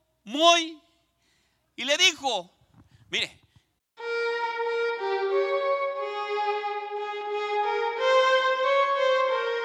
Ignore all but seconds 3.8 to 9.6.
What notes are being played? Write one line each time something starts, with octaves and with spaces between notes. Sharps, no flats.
A#4
A#4
G4
C#5
G#4
G#4
G#4
A#4
C5
C#5
C5
A#4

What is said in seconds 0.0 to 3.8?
Moy y le dijo, mire,